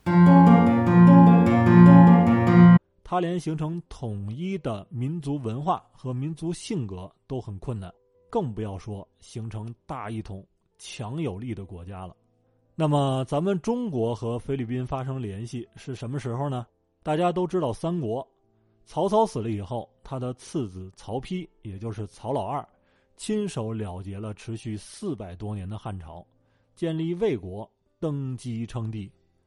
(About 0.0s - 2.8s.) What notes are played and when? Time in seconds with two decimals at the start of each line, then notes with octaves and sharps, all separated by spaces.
0.06 F3
0.26 C#4
0.46 A#3
0.66 A#2
0.86 F3
1.07 C#4
1.26 A#3
1.46 A#2
1.66 F3
1.86 C#4
2.07 A#3
2.27 A#2
2.47 F3